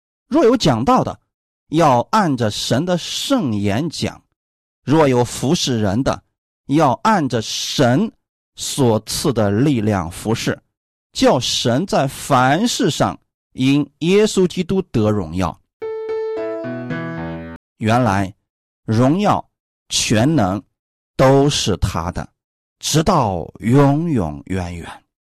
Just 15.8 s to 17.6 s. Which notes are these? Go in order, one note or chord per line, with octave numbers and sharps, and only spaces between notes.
A4
A4
E4
B2
E3
E2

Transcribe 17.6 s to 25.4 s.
原来荣耀全能都是他的。直到永永远远，